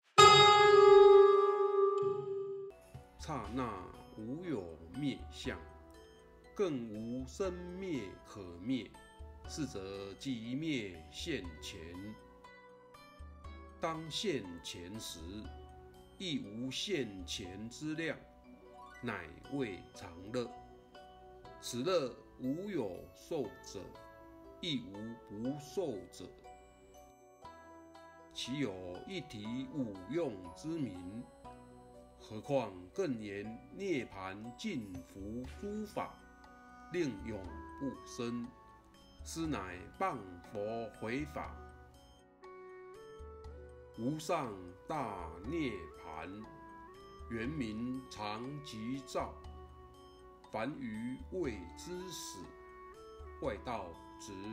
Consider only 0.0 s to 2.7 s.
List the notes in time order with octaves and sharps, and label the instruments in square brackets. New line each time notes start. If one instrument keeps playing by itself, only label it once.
[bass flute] G4 [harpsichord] G#4